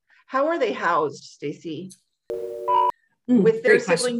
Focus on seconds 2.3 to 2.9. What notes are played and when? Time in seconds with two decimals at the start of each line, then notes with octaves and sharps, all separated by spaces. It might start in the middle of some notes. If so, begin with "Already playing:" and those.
Already playing: F#4 A#4 D5
2.68 F#4 D5 B5
2.74 A#5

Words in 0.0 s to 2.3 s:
How are they housed, Stacy?